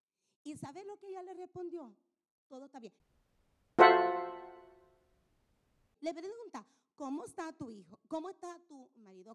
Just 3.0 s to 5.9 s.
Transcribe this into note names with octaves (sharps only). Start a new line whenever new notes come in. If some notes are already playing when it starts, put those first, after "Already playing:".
F4 F#4 A4 C5 E5 F#5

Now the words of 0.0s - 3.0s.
¿Y sabe lo que ella le respondió? Todo está bien.